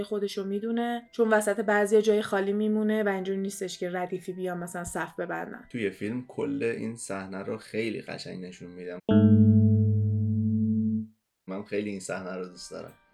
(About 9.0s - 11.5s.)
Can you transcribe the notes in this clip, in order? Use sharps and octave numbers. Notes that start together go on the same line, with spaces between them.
G#2 A3